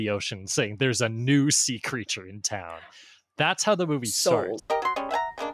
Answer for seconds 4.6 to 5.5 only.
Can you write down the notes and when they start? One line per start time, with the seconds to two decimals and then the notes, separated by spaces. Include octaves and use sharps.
4.70 G4 A#4 D#5
4.82 F#3 C6
4.96 G3 G#3 C#4
5.11 E5 F#5 G#5 A#5
5.38 C#3 G#3 A#3 D4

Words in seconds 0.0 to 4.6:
the ocean, saying there's a new sea creature in town. That's how the movie Sold.